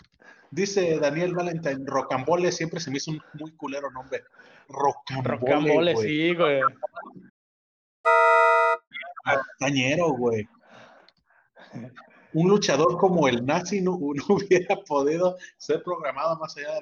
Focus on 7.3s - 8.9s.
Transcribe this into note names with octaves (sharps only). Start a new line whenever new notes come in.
A#4 E5 D#6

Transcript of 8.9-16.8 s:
Cañero, güey. Un luchador como el nazi no, no, hubiera podido ser programado más allá de